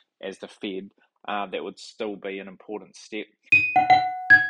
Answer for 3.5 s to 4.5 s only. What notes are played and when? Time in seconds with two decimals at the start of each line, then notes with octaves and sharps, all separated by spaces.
3.52 D#7
3.76 F#5
3.90 F#5
4.30 G#6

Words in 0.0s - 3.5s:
as the Fed. Uh, that would still be an important step.